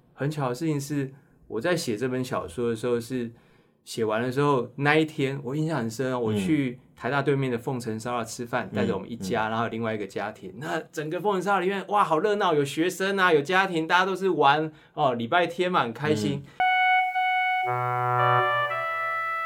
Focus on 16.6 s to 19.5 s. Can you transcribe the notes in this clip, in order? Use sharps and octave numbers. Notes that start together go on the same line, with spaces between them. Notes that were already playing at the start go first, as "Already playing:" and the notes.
Already playing: F#5
F#5
B2
D5
E5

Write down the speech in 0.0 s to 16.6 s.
很巧的事情是，我在写这本小说的时候，是写完的时候那一天，我印象很深。我去台大对面的凤城烧腊吃饭，带着我们一家，然后另外一个家庭。那整个凤城烧腊里面，哇，好热闹，有学生啊，有家庭，大家都是玩哦。礼拜天嘛，很开心。